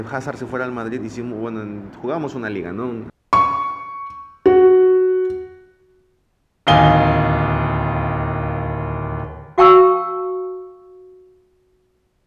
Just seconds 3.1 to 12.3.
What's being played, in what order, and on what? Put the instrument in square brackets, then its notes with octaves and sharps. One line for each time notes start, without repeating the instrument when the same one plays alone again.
[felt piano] C#6
F#4
[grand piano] D1 D#2 D#4 F5 G#5 G7
[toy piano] F#4 F5 G5 A5 C#6 E6